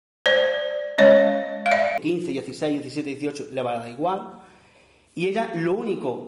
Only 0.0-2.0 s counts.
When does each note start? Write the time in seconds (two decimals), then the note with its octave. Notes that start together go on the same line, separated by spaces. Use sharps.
0.26 C5 D5
0.98 G#3 C#4 C#5 D#5
1.66 F5
1.71 D5 E5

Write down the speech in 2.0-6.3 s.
15, 16, 17, 18, le va a dar igual. Y ella lo único